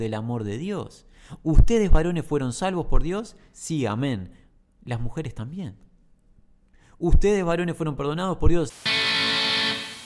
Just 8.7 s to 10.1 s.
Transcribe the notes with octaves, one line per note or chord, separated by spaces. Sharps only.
A3 C#4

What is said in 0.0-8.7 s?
del amor de Dios. ¿Ustedes varones fueron salvos por Dios? Sí, amén. Las mujeres también. ¿Ustedes varones fueron perdonados por Dios?